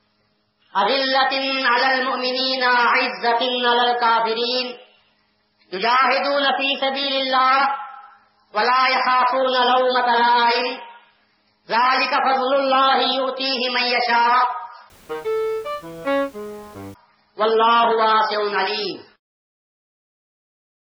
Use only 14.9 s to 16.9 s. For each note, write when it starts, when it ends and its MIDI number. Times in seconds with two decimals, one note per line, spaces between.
15.10 15.19 51
15.25 15.58 69
15.64 15.77 74
15.82 16.02 52
16.05 16.23 61
16.34 16.75 56
16.75 16.89 43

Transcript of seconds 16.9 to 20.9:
والله واسع عليم.